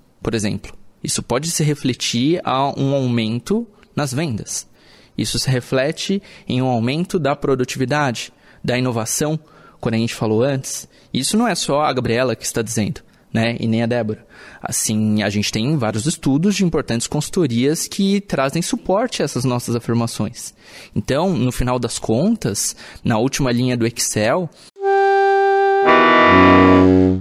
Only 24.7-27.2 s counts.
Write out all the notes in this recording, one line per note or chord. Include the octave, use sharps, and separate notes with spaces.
G4
B2 D#3 E3
F#2